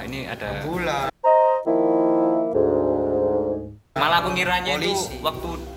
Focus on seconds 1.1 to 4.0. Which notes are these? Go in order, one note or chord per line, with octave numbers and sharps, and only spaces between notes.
C5 D#5 A#5
D#3 F3 A#3 E4
D2 G#2